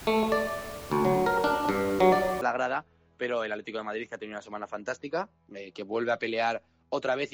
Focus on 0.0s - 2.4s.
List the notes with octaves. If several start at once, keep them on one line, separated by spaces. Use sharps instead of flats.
A3
D5
D2
F#3
A#4
D4
G2
F#3
D5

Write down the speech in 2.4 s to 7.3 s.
la grada, pero el Atlético de Madrid que ha tenido una semana fantástica, eh, que vuelve a pelear otra vez